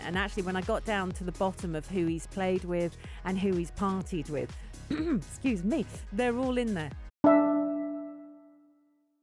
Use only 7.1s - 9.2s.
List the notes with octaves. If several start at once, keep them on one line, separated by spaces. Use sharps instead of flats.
D4 E5